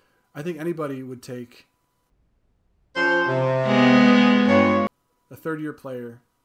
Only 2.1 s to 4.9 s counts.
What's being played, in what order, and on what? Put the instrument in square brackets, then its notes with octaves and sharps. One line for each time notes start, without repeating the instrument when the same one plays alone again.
[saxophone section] F3 C#4 C5
C3
[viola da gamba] G#3 B3
[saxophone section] G2 F4 C#5